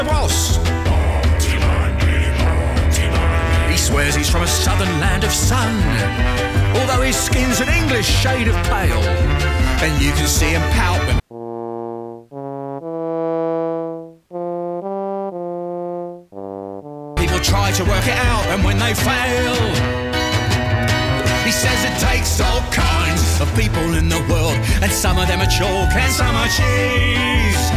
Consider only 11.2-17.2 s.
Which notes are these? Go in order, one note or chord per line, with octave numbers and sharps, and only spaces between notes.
A#2
C#3
E3
F3
G3
F3
G2
D3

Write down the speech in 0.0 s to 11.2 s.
the boss. Swears he's from a southern land of sun, although his skin's an English shade of pale. And you can see him pout when